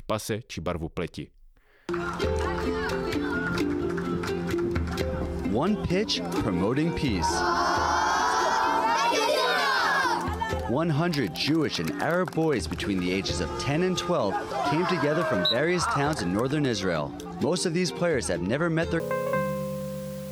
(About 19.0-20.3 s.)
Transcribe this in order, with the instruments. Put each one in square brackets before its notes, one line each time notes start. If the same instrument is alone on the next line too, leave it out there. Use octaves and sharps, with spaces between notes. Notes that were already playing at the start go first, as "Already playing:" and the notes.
Already playing: [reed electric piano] F2 C#3 F3 A#3 G#4 B4 C5 D5
C5
C#5
D#2 D3 G3 C5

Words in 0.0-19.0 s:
pase či barvu pleti. One pitch promoting peace. 100 Jewish and Arab boys between the ages of 10 and 12 came together from various towns in northern Israel. Most of these players have never met their